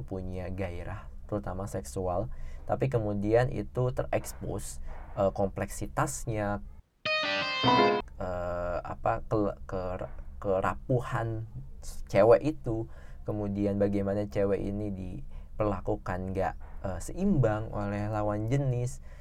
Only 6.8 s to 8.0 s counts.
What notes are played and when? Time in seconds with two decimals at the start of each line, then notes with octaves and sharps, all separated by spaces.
7.06 D#5
7.23 D4 G4
7.42 C5
7.63 C2 B3 B5
7.77 G#3 F4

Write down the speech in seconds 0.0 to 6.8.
punya gairah terutama seksual tapi kemudian itu terekspos uh, kompleksitasnya